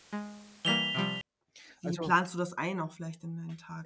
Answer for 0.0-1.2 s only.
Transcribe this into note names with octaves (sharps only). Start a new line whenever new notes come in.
G#3
E3 G3 A#3 B6 F7 G7
C3 F3 G3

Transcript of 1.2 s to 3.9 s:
wie also, planst du das ein, auch vielleicht in deinen Tag?